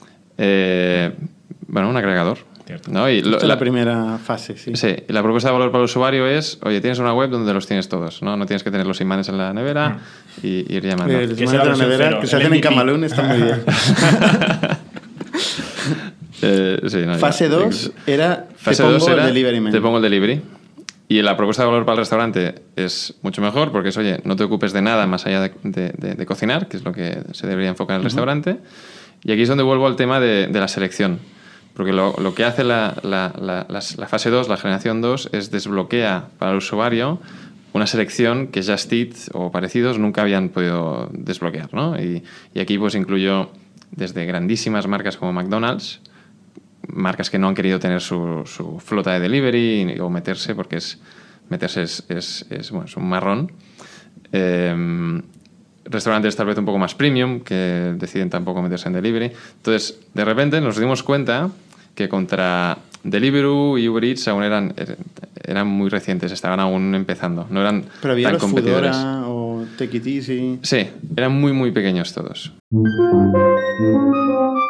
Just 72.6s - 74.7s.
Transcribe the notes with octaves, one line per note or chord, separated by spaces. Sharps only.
A2
G6
F4
G2
C5
A#6
A2
C#4
D#6
C4
D6